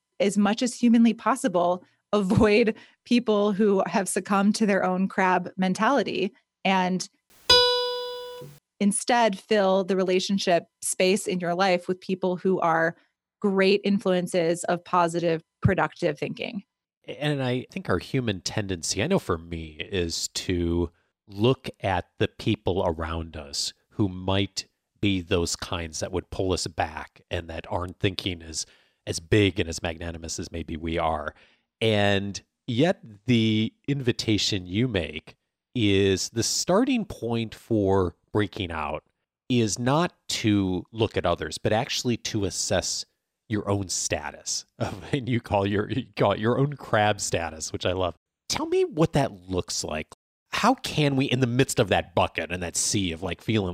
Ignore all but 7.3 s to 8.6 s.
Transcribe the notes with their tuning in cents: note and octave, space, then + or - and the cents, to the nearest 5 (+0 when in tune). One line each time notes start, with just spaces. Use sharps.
B4 -5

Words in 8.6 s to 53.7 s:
instead fill the relationship space in your life with people who are great influences of positive, productive thinking. And I think our human tendency, I know for me, is to look at the people around us who might be those kinds that would pull us back and that aren't thinking as as big and as magnanimous as maybe we are. And yet the invitation you make is the starting point for breaking out is not to look at others, but actually to assess your own status. and you call your you call it your own crab status, which I love. Tell me what that looks like. How can we, in the midst of that bucket and that sea of like feeling